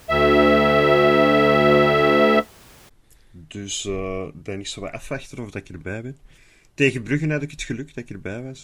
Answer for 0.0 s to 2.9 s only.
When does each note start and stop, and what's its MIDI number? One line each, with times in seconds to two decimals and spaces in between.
0.09 2.39 38
0.09 2.39 76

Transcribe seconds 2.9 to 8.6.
Dus eh dan is zo wat afwachten of dat ik erbij ben. Tegen Bruggen had ik het geluk dat ik erbij was.